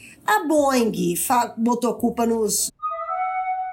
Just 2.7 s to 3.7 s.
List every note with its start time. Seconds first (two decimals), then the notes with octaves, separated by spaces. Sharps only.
2.80 D#6
2.90 E5
3.00 E6
3.10 F#5